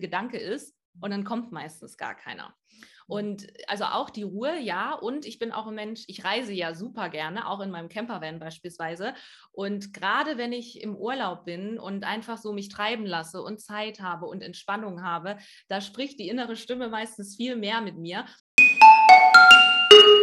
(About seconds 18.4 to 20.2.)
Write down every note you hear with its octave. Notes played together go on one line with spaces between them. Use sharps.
D#7
A5
F#5
F6
F7
G#4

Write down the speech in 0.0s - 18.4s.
Gedanke ist. Und dann kommt meistens gar keiner. Und also auch die Ruhe, ja. Und ich bin auch ein Mensch, ich reise ja super gerne, auch in meinem Campervan beispielsweise. Und gerade wenn ich im Urlaub bin und einfach so mich treiben lasse und Zeit habe und Entspannung habe, da spricht die innere Stimme meistens viel mehr mit mir.